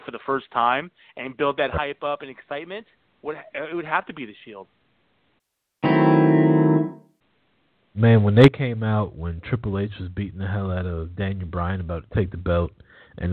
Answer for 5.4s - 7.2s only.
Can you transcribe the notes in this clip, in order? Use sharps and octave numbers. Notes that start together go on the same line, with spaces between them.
D#3 F#3 A3 C4 E4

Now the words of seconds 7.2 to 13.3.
Man, when they came out, when Triple H was beating the hell out of Daniel Bryan about to take the belt, and